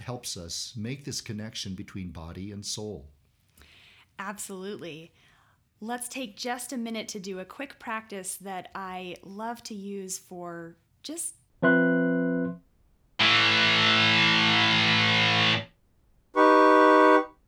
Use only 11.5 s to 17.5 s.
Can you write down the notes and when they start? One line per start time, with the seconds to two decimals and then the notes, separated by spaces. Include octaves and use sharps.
11.63 F3 C4 B4 E5 C6 F#6
13.20 A2 E3
16.36 D#4 G4 B4 C#6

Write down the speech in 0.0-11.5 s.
helps us make this connection between body and soul. Absolutely. Let's take just a minute to do a quick practice that I love to use for just